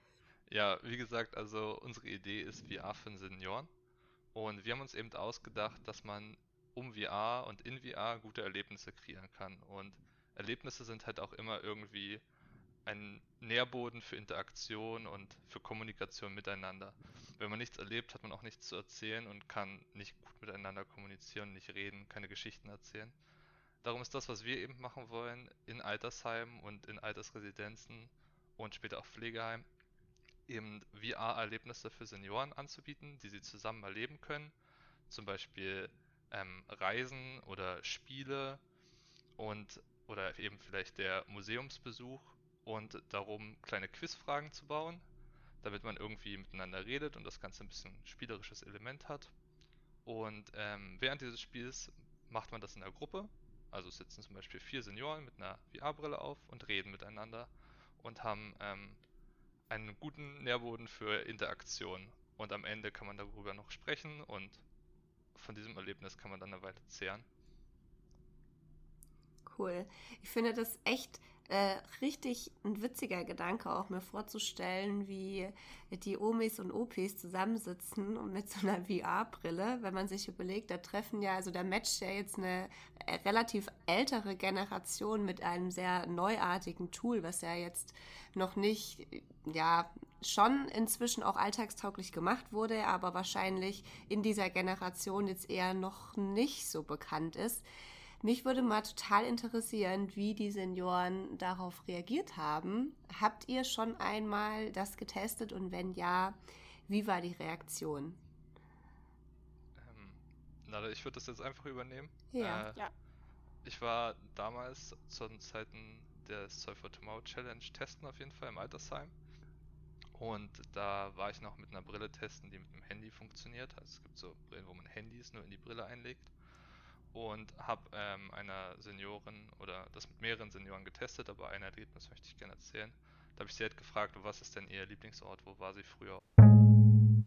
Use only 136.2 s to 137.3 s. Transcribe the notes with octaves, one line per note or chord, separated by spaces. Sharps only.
A2 G#3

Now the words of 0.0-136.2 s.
Ja, wie gesagt, also unsere Idee ist VR für Senioren. Und wir haben uns eben ausgedacht, dass man um VR und in VR gute Erlebnisse kreieren kann. Und Erlebnisse sind halt auch immer irgendwie ein Nährboden für Interaktion und für Kommunikation miteinander. Wenn man nichts erlebt, hat man auch nichts zu erzählen und kann nicht gut miteinander kommunizieren, nicht reden, keine Geschichten erzählen. Darum ist das, was wir eben machen wollen, in Altersheimen und in Altersresidenzen und später auch Pflegeheimen, eben VR-Erlebnisse für Senioren anzubieten, die sie zusammen erleben können. Zum Beispiel ähm, Reisen oder Spiele und oder eben vielleicht der Museumsbesuch und darum kleine Quizfragen zu bauen, damit man irgendwie miteinander redet und das Ganze ein bisschen spielerisches Element hat. Und ähm, während dieses Spiels macht man das in der Gruppe. Also sitzen zum Beispiel vier Senioren mit einer VR-Brille auf und reden miteinander und haben ähm, einen guten Nährboden für Interaktion. Und am Ende kann man darüber noch sprechen und von diesem Erlebnis kann man dann eine Weile zehren. Cool. Ich finde das echt äh, richtig ein witziger Gedanke, auch mir vorzustellen, wie die Omis und Opis zusammensitzen und mit so einer VR-Brille, wenn man sich überlegt, da treffen ja, also da matcht ja jetzt eine äh, relativ ältere Generation mit einem sehr neuartigen Tool, was ja jetzt noch nicht, ja, schon inzwischen auch alltagstauglich gemacht wurde, aber wahrscheinlich in dieser Generation jetzt eher noch nicht so bekannt ist. Mich würde mal total interessieren, wie die Senioren darauf reagiert haben. Habt ihr schon einmal das getestet und wenn ja, wie war die Reaktion? Ähm, na, ich würde das jetzt einfach übernehmen. Ja. Äh, ja. Ich war damals zu Zeiten der Solve for Tomorrow Challenge testen auf jeden Fall im Altersheim. Und da war ich noch mit einer Brille testen, die mit dem Handy funktioniert. Also es gibt so Brillen, wo man Handys nur in die Brille einlegt und habe ähm, einer Seniorin oder das mit mehreren Senioren getestet, aber ein Erlebnis möchte ich gerne erzählen. Da habe ich sie halt gefragt, was ist denn ihr Lieblingsort, wo war sie früher